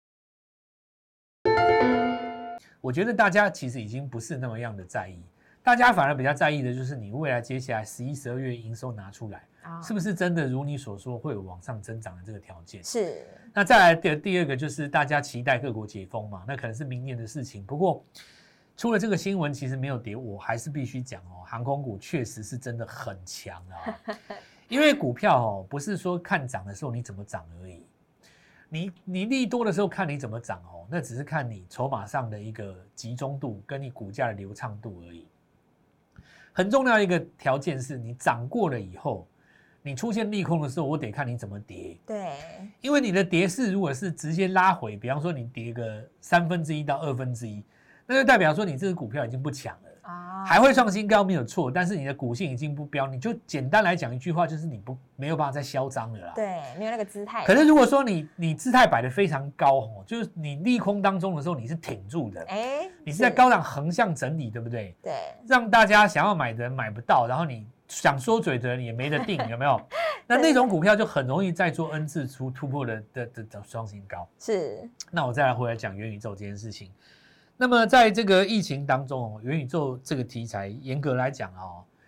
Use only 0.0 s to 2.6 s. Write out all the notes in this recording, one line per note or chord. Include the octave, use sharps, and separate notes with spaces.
A4
F5
A4
B3
F5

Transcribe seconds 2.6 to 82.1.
我觉得大家其实已经不是那么样的在意。大家反而比较在意的就是你未来接下来十一、十二月营收拿出来，是不是真的如你所说会有往上增长的这个条件？是。那再来的第二个就是大家期待各国解封嘛，那可能是明年的事情。不过出了这个新闻，其实没有跌，我还是必须讲哦，航空股确实是真的很强啊。因为股票哦，不是说看涨的时候你怎么涨而已，你你利多的时候看你怎么涨哦，那只是看你筹码上的一个集中度跟你股价的流畅度而已。很重要一个条件是你涨过了以后，你出现利空的时候，我得看你怎么跌。对，因为你的跌势如果是直接拉回，比方说你跌个三分之一到二分之一。那就代表说你这个股票已经不强了啊，还会创新高没有错，但是你的股性已经不标，你就简单来讲一句话，就是你不没有办法再嚣张了啦。对，没有那个姿态。可是如果说你你姿态摆的非常高哦，就是你利空当中的时候你是挺住的，哎，你是在高档横向整理，对不对？对，让大家想要买的人买不到，然后你想说嘴的人也没得定， 有没有？那那种股票就很容易再做 N 次出突破的的的的双新高。是。那我再来回来讲元宇宙这件事情。那么，在这个疫情当中，元宇宙这个题材，严格来讲哦，